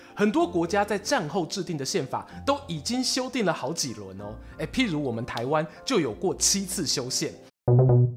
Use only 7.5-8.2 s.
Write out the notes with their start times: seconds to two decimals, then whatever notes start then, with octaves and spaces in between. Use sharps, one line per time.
7.68 B2
7.79 C3
7.89 B2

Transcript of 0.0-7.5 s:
很多国家在战后制定的宪法都已经修订了好几轮哦。诶，譬如我们台湾就有过七次修宪，